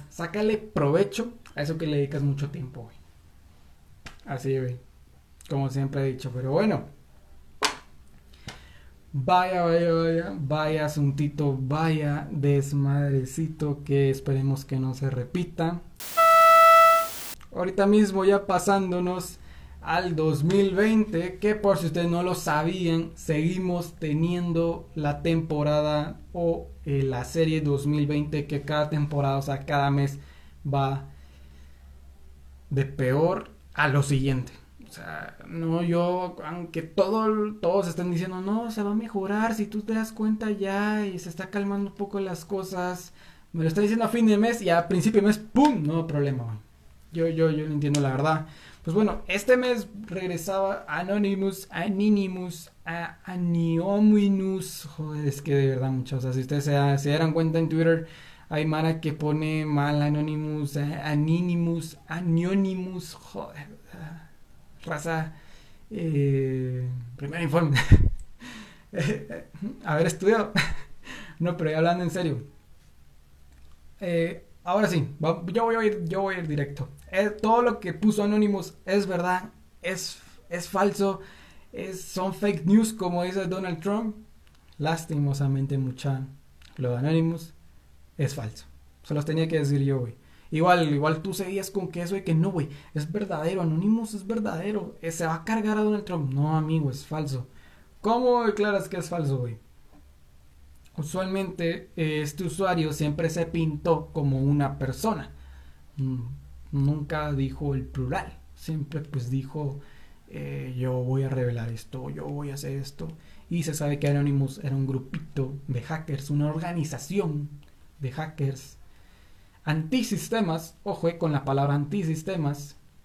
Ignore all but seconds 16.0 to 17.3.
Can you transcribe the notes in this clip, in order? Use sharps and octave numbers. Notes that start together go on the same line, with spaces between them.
E5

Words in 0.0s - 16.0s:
Sácale provecho a eso que le dedicas mucho tiempo, güey. Así, güey. Como siempre he dicho, pero bueno. Vaya, vaya, vaya, vaya asuntito, vaya desmadrecito que esperemos que no se repita.